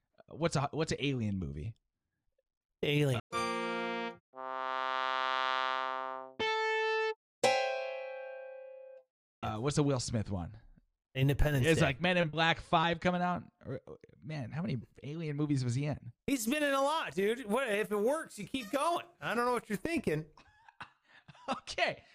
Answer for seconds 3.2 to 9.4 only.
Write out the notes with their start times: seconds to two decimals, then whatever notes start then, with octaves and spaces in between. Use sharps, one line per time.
3.33 F3 A#3 G5 D6
4.36 C3
6.41 A4
7.44 C5 C#5 E5 G5 G#5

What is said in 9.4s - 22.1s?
uh, what's a will smith one Independence it's Day. like men in black 5 coming out man how many alien movies was he in He's been in a lot, dude. What if it works? You keep going. I don't know what you're thinking. okay